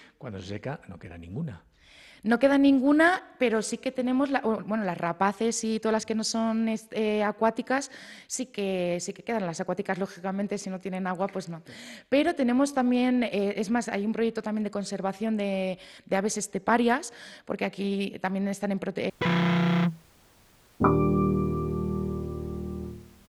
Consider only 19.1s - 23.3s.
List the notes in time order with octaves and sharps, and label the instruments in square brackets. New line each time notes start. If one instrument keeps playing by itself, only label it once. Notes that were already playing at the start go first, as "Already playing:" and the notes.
[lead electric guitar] F3 B4
[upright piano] D#1 G3 D4 D6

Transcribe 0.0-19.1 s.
cuando se seca no queda ninguna. No queda ninguna, pero sí que tenemos, bueno, las rapaces y todas las que no son eh, acuáticas, sí que, sí que quedan. Las acuáticas, lógicamente, si no tienen agua, pues no. Pero tenemos también, eh, es más, hay un proyecto también de conservación de, aves esteparias, porque aquí también están en,